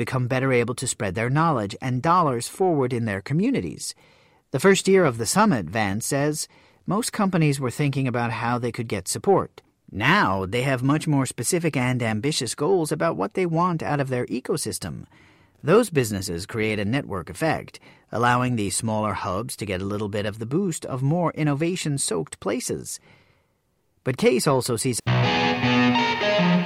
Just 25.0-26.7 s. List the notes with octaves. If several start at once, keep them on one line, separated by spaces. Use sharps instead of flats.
B1
B3 G#4
B2 B3
A4 A#5
G#4 D#5
F3